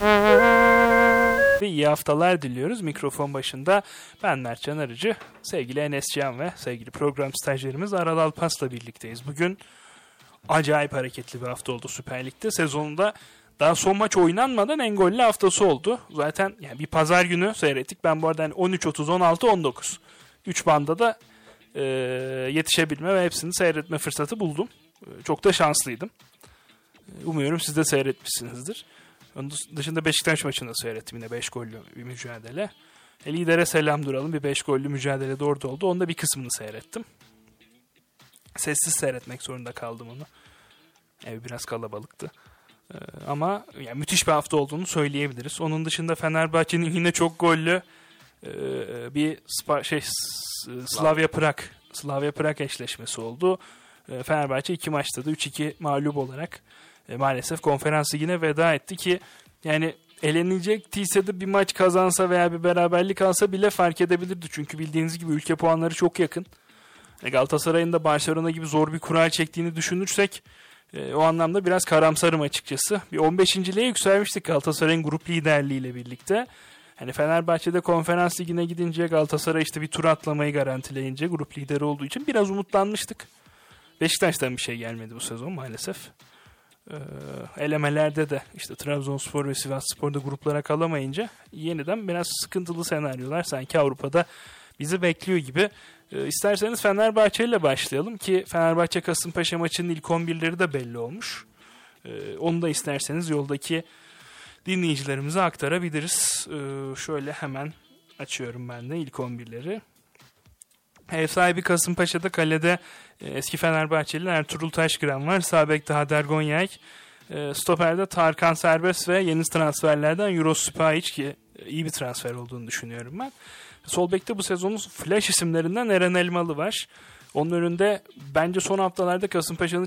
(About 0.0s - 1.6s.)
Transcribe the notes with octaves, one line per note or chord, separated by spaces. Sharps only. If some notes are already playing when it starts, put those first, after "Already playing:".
Already playing: G#3
B4
A#3 C5
C5
C#5